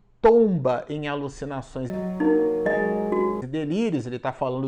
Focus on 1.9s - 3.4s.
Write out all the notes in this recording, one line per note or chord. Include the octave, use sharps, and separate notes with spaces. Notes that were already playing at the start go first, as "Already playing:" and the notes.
Already playing: F#3 D#5
A#3 D#4
G#3 D#5
F#4